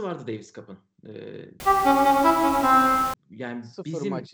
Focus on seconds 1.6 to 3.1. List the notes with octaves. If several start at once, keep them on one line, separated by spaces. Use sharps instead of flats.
G4
C#4
C#4
E4
C#4
C4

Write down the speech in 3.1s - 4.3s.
yani Sıfır bizim, maç